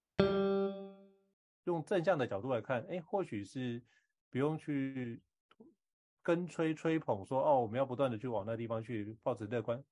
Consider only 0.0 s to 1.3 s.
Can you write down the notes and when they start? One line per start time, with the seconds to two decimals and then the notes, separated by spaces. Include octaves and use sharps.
0.20 G3